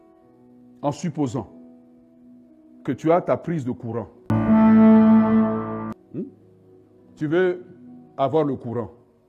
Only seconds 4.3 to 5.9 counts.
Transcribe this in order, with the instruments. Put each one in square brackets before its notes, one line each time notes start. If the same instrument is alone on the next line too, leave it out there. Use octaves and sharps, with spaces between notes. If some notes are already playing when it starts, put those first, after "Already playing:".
Already playing: [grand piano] A1 A2 D4
[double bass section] A3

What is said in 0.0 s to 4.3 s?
En supposant que tu as ta prise de courant.